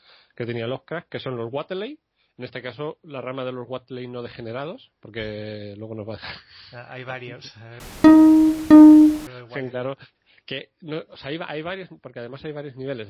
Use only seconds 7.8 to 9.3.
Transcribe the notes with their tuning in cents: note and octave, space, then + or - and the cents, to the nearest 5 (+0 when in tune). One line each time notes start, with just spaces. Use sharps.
D#4 +15
D#4 -30